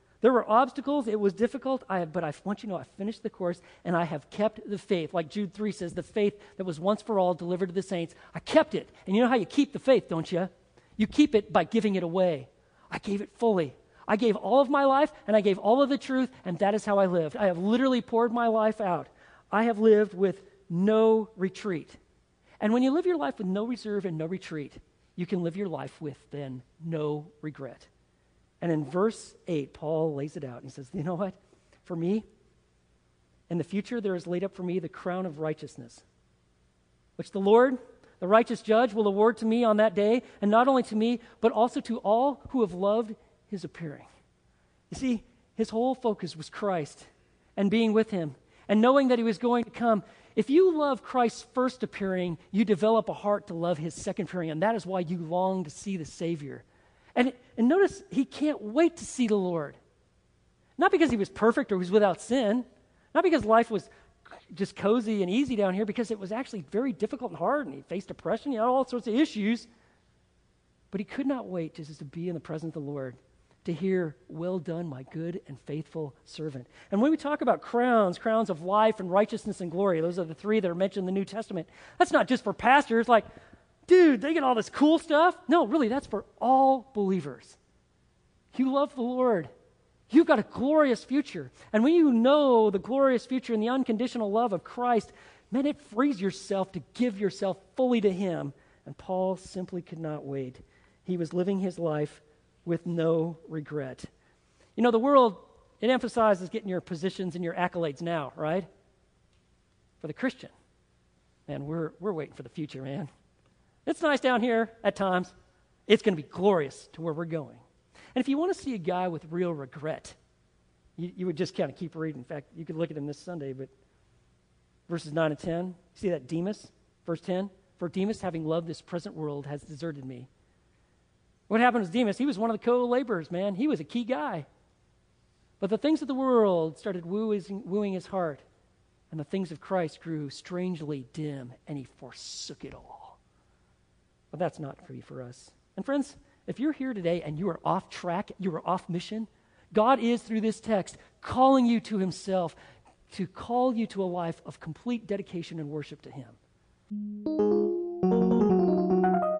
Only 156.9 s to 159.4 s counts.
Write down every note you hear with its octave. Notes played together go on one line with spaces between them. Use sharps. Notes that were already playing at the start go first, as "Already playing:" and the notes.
Already playing: G#3
D#4
G#3 G#4
F4
F#3 F#4
A#3 A#4
F#3 F#4
A#3 A#4
G#3 G#4
F#3 F#4
F4
D#4
F4
F#3 F#4
F#5
F5
D#5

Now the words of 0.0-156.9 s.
There were obstacles. It was difficult. I, but I want you to know I finished the course and I have kept the faith. Like Jude 3 says, the faith that was once for all delivered to the saints. I kept it. And you know how you keep the faith, don't you? You keep it by giving it away. I gave it fully. I gave all of my life and I gave all of the truth, and that is how I lived. I have literally poured my life out. I have lived with no retreat. And when you live your life with no reserve and no retreat, you can live your life with then no regret. And in verse 8, Paul lays it out. He says, You know what? For me, in the future, there is laid up for me the crown of righteousness, which the Lord, the righteous judge, will award to me on that day, and not only to me, but also to all who have loved his appearing. You see, his whole focus was Christ and being with him and knowing that he was going to come. If you love Christ's first appearing, you develop a heart to love his second appearing, and that is why you long to see the Savior. And, and notice, he can't wait to see the Lord. Not because he was perfect or he was without sin, not because life was just cozy and easy down here, because it was actually very difficult and hard, and he faced depression, he had all sorts of issues. But he could not wait just to be in the presence of the Lord to hear, Well done, my good and faithful servant. And when we talk about crowns, crowns of life and righteousness and glory, those are the three that are mentioned in the New Testament. That's not just for pastors, like, dude, they get all this cool stuff. No, really, that's for all believers. You love the Lord. You've got a glorious future. And when you know the glorious future and the unconditional love of Christ, man, it frees yourself to give yourself fully to Him. And Paul simply could not wait. He was living his life with no regret. You know, the world, it emphasizes getting your positions and your accolades now, right? For the Christian, man, we're, we're waiting for the future, man. It's nice down here at times. It's going to be glorious to where we're going. And if you want to see a guy with real regret, you, you would just kind of keep reading. In fact, you could look at him this Sunday, but verses 9 and 10, see that Demas? Verse 10 For Demas, having loved this present world, has deserted me. What happened to Demas? He was one of the co laborers, man. He was a key guy. But the things of the world started wooing, wooing his heart, and the things of Christ grew strangely dim, and he forsook it all. But that's not free for us. And friends, if you're here today and you are off track, you are off mission, God is, through this text, calling you to himself to call you to a life of complete dedication and worship to him.